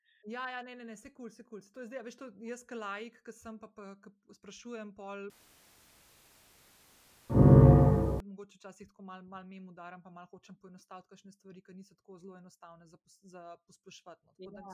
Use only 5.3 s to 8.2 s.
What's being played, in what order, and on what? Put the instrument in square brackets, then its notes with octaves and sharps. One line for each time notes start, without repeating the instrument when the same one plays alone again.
[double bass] G1 C2